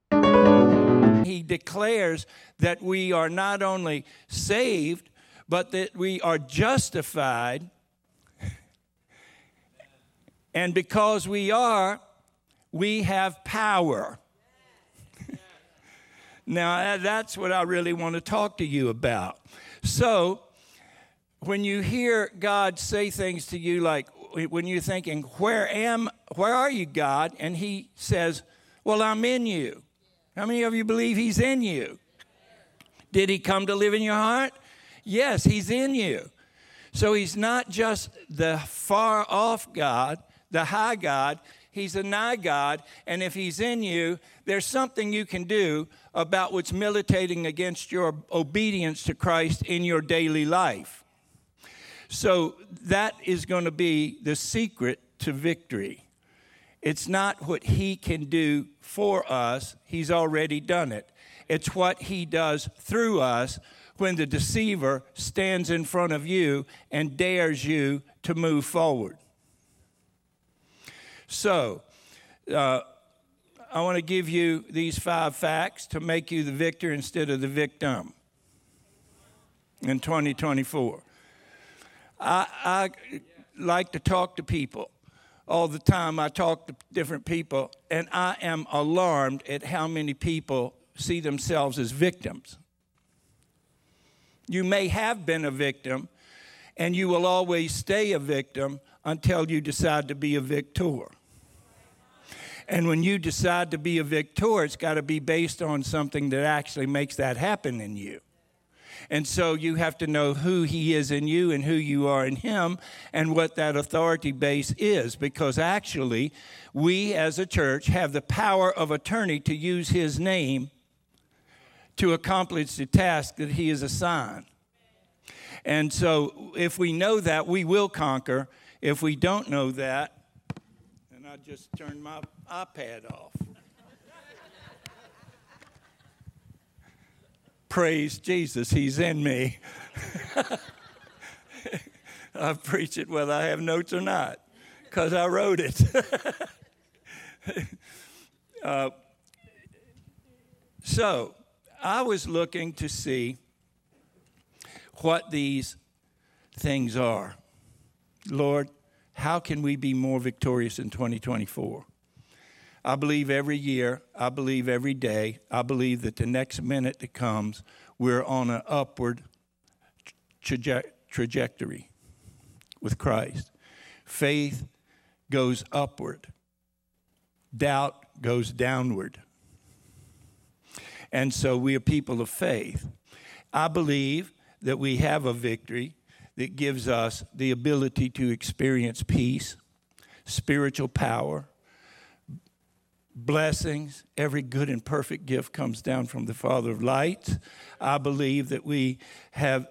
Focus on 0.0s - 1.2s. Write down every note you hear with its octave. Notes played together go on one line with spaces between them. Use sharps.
G#3 D4
C#5
G#3
B4
G#2 D4
B2
G#3
B2
A2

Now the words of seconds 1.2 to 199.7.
He declares that we are not only saved, but that we are justified. And because we are, we have power. now, uh, that's what I really want to talk to you about. So, when you hear God say things to you like when you're thinking, "Where am where are you, God?" and he says, "Well, I'm in you." How many of you believe he's in you? Did he come to live in your heart? Yes, he's in you. So he's not just the far off God, the high God, he's a nigh God. And if he's in you, there's something you can do about what's militating against your obedience to Christ in your daily life. So that is going to be the secret to victory. It's not what He can do for us, He's already done it. It's what He does through us when the deceiver stands in front of you and dares you to move forward. So, uh, I want to give you these five facts to make you the victor instead of the victim in 2024. I, I like to talk to people all the time. I talk to different people, and I am alarmed at how many people see themselves as victims. You may have been a victim, and you will always stay a victim until you decide to be a victor. And when you decide to be a victor, it's got to be based on something that actually makes that happen in you. And so you have to know who He is in you and who you are in Him and what that authority base is. Because actually, we as a church have the power of attorney to use His name to accomplish the task that He is assigned. And so if we know that, we will conquer. If we don't know that, I just turned my iPad off. Praise Jesus, He's in me. I preach it whether I have notes or not because I wrote it. uh, so I was looking to see what these things are. Lord, how can we be more victorious in 2024? I believe every year, I believe every day, I believe that the next minute that comes, we're on an upward traje- trajectory with Christ. Faith goes upward, doubt goes downward. And so we are people of faith. I believe that we have a victory that gives us the ability to experience peace, spiritual power, blessings. Every good and perfect gift comes down from the Father of lights. I believe that we have